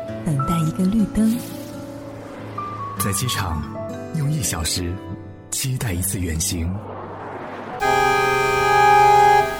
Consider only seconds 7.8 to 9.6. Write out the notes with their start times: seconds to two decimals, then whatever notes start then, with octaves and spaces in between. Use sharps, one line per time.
7.81 C3 G#4 G5 G#5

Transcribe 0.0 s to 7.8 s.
等待一个绿灯，在机场用一小时期待一次远行。